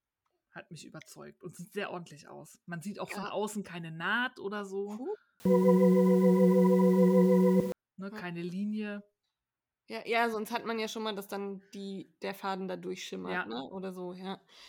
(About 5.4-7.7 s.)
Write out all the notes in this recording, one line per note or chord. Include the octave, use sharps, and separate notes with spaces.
F#3 B4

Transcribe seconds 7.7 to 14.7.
ne, keine Linie. Ja, ja, sonst hat man ja schon mal, dass dann die, der Faden da durchschimmert, ja. ne? Oder so, ja.